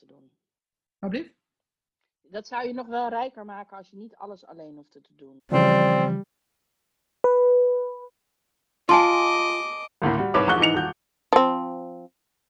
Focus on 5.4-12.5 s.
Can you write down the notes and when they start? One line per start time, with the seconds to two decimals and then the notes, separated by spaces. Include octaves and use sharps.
5.52 C#3 E3 F3 G3 C4 D5
7.24 B4
8.89 F4 D#5 G#5 A5 C6 D6
10.02 G#1 D2 A2 A#3
10.18 G3 F#4
10.34 C2 G#2 B4 C#5 D6
10.47 E1 A#1 G#2 C#6 F#6 G7
10.59 G#2 E3 D#4 C#7 F7
10.74 D#1 F#4 G6
11.33 F3 C4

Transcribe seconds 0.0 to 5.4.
te doen. Wat dat zou je nog wel rijker maken als je niet alles alleen hoeft te doen.